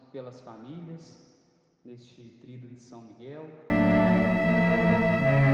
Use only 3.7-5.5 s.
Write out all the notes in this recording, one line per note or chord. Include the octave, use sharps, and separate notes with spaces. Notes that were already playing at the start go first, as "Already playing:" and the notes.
Already playing: A2 F#3 A#3 D4 E5
A2 F3 A#3
C#3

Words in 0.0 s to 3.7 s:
pelas famílias, neste trido de São Miguel,